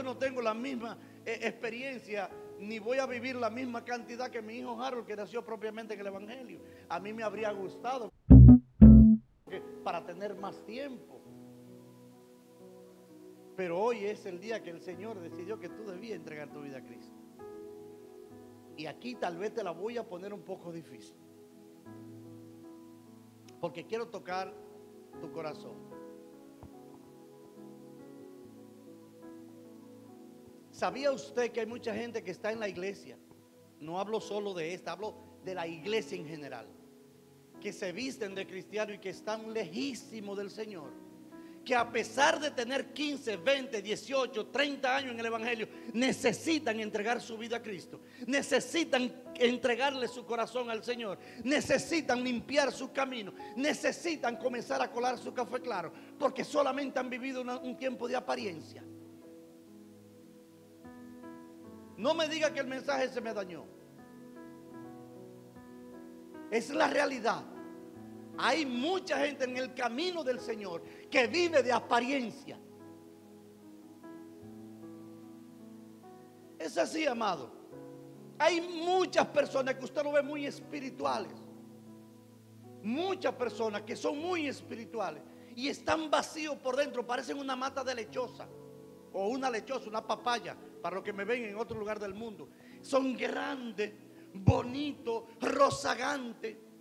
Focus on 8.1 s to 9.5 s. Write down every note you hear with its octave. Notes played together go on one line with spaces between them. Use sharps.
C2 B2 C4
B3
C2 C3 A3